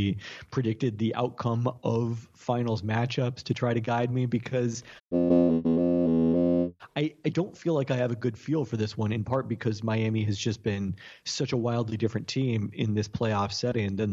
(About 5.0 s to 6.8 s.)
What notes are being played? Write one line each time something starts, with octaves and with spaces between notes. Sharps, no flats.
F2
F2
E2
E2
F2
E2
F2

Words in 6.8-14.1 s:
I, I don't feel like I have a good feel for this one, in part because Miami has just been such a wildly different team in this playoff setting than